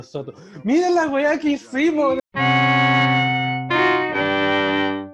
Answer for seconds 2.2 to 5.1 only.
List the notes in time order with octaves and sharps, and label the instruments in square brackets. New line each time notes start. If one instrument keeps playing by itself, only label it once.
[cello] C3 F#5 [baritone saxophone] C#4
[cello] D#4 F#4 [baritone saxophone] F4
[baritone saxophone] G2 [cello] D4 G5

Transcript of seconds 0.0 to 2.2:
Soto. Miren la weá que hicimos, Sí.